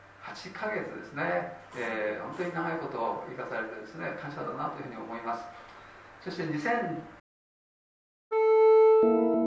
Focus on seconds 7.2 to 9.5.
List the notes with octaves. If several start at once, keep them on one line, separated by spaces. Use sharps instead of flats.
A4
A#3 E4